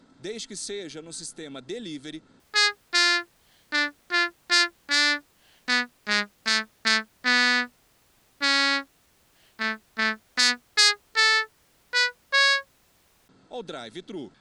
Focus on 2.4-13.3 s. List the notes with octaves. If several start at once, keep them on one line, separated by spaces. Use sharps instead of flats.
G#4
F4
D4
F4
F4
D4
B3
G#3
A3
A3
B3
C#4
A3
A3
B3
G#4
A4
B4
C#5